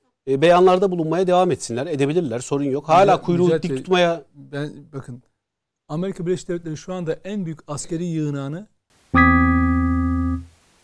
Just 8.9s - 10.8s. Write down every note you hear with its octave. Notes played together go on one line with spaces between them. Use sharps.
E2 C4 D6 D#6 G#6 B6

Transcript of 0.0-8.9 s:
e, beyanlarda bulunmaya devam etsinler. Edebilirler. Sorun yok. Hala kuyruğu Bey, dik tutmaya Ben bakın Amerika Birleşik Devletleri şu anda en büyük askeri yığınağını